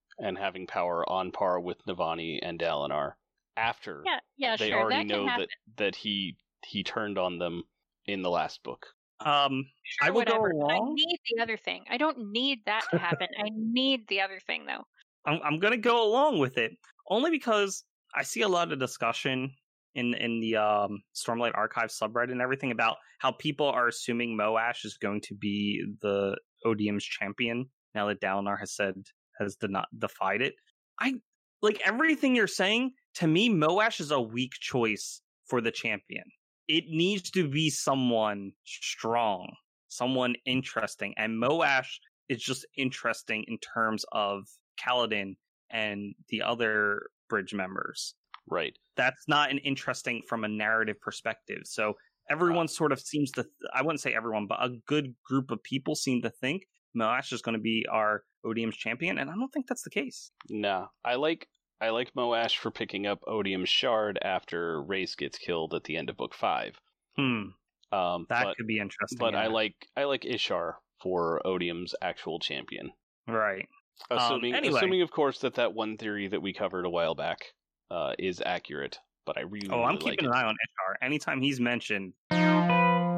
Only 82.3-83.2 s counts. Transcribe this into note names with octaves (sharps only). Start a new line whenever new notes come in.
F3 D#4
B4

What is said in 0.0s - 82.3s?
and having power on par with Navani and Dalinar after Yeah, yeah, they sure. already that can know happen. that that he he turned on them in the last book. Um, Sure, I will go whatever. I need the other thing. I don't need that to happen. I need the other thing though. I'm, I'm going to go along with it only because I see a lot of discussion in in the um, Stormlight Archive subreddit and everything about how people are assuming Moash is going to be the Odium's champion now that Dalinar has said has de- defied it. I like everything you're saying. To me, Moash is a weak choice for the champion. It needs to be someone strong, someone interesting, and Moash is just interesting in terms of Kaladin and the other bridge members. Right. That's not an interesting from a narrative perspective. So everyone ah. sort of seems to, th- I wouldn't say everyone, but a good group of people seem to think Moash is going to be our Odium's champion, and I don't think that's the case. No, I like I like Moash for picking up Odium's shard after Rayse gets killed at the end of book five. Hmm, Um, that but, could be interesting. but I like I like Ishar for Odium's actual champion. right. Um, Assuming, anyway. assuming of course that that one theory that we covered a while back uh, is accurate. But I really, Oh, I'm really keeping an eye on Ishar. Anytime he's mentioned,